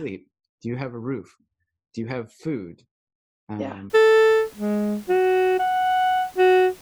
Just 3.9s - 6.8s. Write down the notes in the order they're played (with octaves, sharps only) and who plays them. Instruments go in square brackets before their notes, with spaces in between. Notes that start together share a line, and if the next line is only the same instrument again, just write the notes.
[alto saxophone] A4
G#3
F#4
F#5
F#4